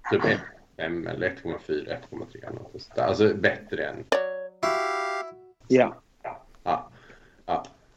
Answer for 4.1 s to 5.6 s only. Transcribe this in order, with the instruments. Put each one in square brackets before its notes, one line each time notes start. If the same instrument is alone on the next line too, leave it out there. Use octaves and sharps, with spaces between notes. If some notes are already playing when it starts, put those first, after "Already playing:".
[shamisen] F#3 D5 [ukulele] C#5
[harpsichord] E4 [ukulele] F#4 [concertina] G4 F5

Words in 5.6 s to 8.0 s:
Ja. Ja, ja, ja.